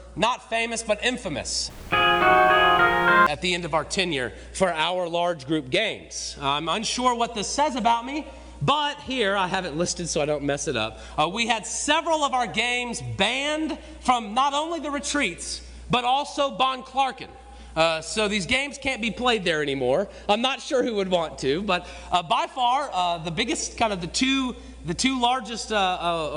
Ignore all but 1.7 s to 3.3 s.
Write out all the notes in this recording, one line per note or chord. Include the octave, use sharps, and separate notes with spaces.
F3 G#4
D#4 F#4
F3 G#4
F3 A#4
G#3 C5